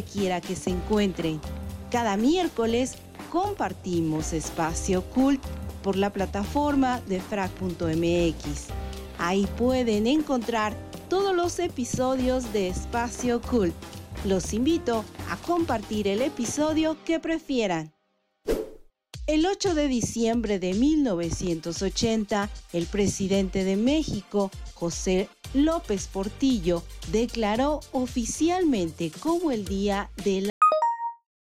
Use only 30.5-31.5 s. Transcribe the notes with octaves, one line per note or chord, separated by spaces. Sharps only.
D#6
D#5
A#5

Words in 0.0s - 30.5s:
quiera que se encuentren. Cada miércoles compartimos espacio cult por la plataforma de frac.mx. Ahí pueden encontrar todos los episodios de Espacio Cult. Los invito a compartir el episodio que prefieran. El 8 de diciembre de 1980, el presidente de México, José López Portillo, declaró oficialmente como el Día del